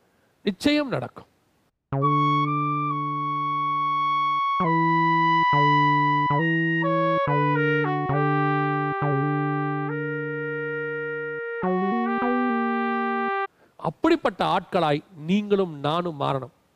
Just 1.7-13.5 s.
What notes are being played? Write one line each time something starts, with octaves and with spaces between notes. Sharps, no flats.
C#3
D3 C#6
D6
C#6
F#3
E3 B5
D3
D3
E3 A#5
C#5
D3 B4
A#4
F#4
C#3
D3 G4
D3
C#3
D3
A#4
F#3 F#4
G3
A#3
G4
B3
A#3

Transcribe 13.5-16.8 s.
அப்படிப்பட்ட ஆட்களாய் நீங்களும் நானும் மாறணும்.